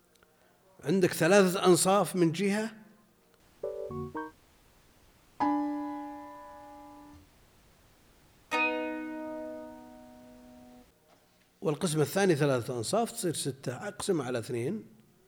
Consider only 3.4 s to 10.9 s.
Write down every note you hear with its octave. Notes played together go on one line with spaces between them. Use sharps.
G4 A4 B4 C#5 D5
F2 D3 A#3 F#4 C#6
D#4 A#4 A#5 B5 C#6 G6
D4 G#5 B5
B3 D#4 D#5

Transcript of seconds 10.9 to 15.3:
والقسم الثاني ثلاثة أنصاف تصير ستة. أقسم على اثنين